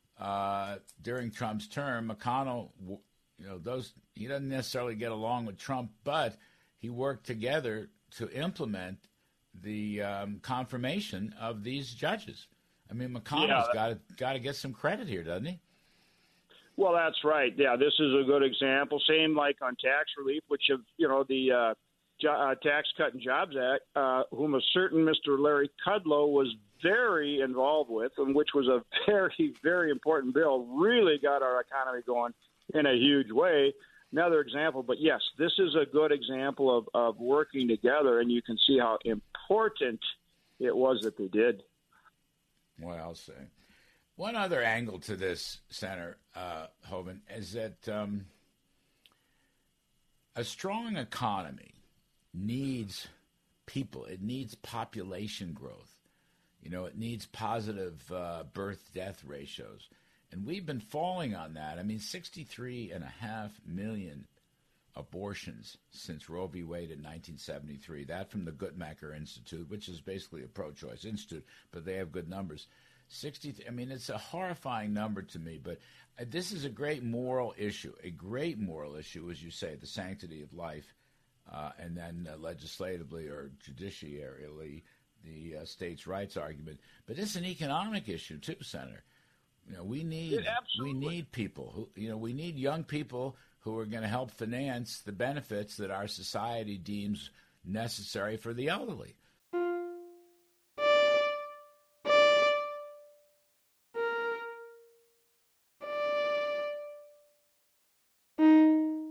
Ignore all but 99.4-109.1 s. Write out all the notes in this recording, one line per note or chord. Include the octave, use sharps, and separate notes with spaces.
F4
D5
D5
A#4
D5
D#4